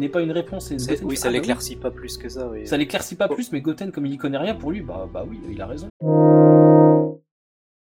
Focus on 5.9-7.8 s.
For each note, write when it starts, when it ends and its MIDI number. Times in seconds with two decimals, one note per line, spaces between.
6.03 7.11 51
6.03 7.11 61
6.03 7.11 63
6.03 7.11 65
6.03 7.11 70
6.03 7.11 72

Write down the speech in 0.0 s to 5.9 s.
n'est pas une réponse. Et C'est- Goten Oui, ça Ah, bah l'éclaircit pas plus que ça. Oui. Ça l'éclaircit pas Oh. plus, mais Goten, comme il y connaît rien, pour lui, bah, bah oui, il a raison.